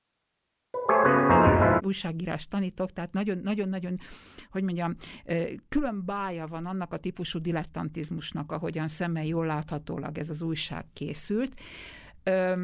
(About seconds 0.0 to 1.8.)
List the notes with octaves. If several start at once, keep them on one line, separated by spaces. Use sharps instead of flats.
B4
A3 G4 G#4 C5 C#5
C#3 B3 F#4 C#5
F2 A#3 D#4 G#4 C5 E5
G1 D2 B2 B4
F3 G#3 E4 F4 B4